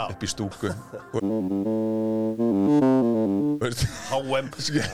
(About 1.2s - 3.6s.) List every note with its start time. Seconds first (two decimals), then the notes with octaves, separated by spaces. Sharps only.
1.21 G2
1.30 A2
1.41 F#2
1.50 G2
1.65 A2
2.38 A#2
2.52 G2
2.67 D3
2.81 C3
3.02 A#2
3.14 A2
3.26 G2
3.40 D3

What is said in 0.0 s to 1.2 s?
upp í stúku